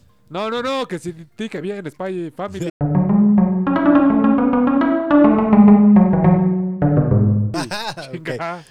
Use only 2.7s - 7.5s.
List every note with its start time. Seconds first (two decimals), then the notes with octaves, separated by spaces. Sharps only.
2.81 D3
2.95 F#3
3.09 G#3
3.38 F#3
3.67 C#4
3.76 E4
3.86 D4
3.95 C#4
4.10 A3
4.24 C#4
4.38 B3
4.53 B3
4.67 C#4
4.81 E4
5.11 D4
5.24 A3
5.38 A3
5.53 G#3
5.68 G#3
5.96 F#3
6.13 E3
6.24 F#3
6.82 D3
6.97 B2
7.11 G#2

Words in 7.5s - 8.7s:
ok, Chinga.